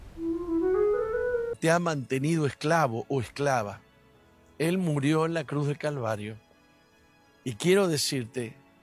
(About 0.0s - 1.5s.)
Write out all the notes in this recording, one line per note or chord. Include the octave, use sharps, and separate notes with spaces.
E4
F4
E4
F#4
G#4
B4
A4
B4
A#4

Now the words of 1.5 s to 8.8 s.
te ha mantenido esclavo o esclava. Él murió en la cruz del Calvario. Y quiero decirte